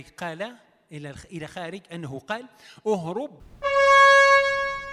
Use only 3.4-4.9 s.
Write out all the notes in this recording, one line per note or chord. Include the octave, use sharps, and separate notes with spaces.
C#5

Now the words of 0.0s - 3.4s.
قال إلى إلى خارج أنه قال أهرب